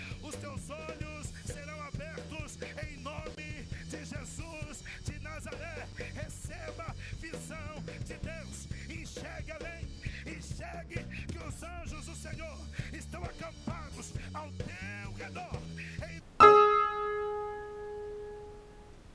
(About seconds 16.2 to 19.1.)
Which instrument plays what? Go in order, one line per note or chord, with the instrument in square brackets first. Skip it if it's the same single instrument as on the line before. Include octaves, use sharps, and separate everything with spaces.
[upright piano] G#4 D#6 E6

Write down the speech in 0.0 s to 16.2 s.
Os teus olhos serão abertos em nome de Jesus de Nazaré. Receba visão de Deus. Enxergue além. Enxergue que os anjos do Senhor estão acampados ao teu redor.